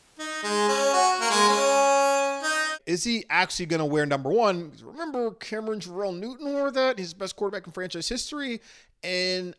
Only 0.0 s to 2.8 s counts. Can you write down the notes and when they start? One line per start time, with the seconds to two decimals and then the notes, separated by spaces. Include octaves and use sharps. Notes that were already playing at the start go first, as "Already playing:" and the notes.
0.19 D#4
0.43 G#3
0.69 C#4
0.93 F#4
1.21 A#3
1.30 G#3
1.49 C#4
2.42 D#4